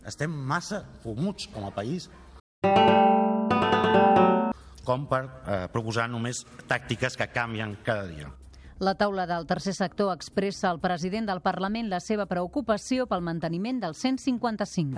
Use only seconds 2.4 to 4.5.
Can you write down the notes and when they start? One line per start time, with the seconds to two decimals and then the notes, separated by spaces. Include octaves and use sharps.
2.64 G3
2.76 A3
2.88 G3
3.51 B3
3.62 A3
3.72 B3
3.84 A3
3.94 G3
4.16 F#3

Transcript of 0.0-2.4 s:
Estem massa fumuts com a país